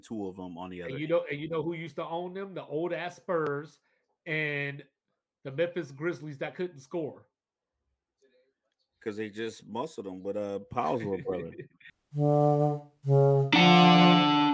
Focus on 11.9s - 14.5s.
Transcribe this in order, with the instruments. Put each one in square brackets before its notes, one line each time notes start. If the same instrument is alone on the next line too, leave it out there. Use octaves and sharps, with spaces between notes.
[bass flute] D3
C#3
[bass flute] F3 [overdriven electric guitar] D4 F#5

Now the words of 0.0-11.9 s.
two of them on the other. and you know, and you know who used to own them? The old ass Spurs and the Memphis Grizzlies that couldn't score. Because they just muscled him with uh Pau's little brother.